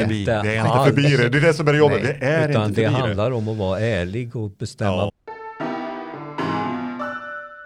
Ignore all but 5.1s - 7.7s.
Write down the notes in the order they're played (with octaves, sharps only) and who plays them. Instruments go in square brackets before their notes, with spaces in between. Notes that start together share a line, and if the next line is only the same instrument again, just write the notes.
[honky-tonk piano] A4
D#3 B3 E4 G4
D3
G#2 C3 D#3 E3 G#3
B2 F3
D5 E6 F#6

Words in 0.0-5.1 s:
förbi. Inte Vi är alls. inte förbi det. Det är det som är jobbigt. Nej. Vi är Utan inte det förbi det. handlar om att vara ärlig och bestämma Ja.